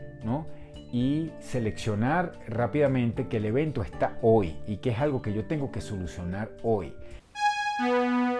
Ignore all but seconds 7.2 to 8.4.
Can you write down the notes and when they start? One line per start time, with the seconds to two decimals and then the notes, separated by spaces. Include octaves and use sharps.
7.35 G#5
7.79 B3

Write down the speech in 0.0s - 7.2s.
¿no? y seleccionar rápidamente que el evento está hoy y que es algo que yo tengo que solucionar hoy.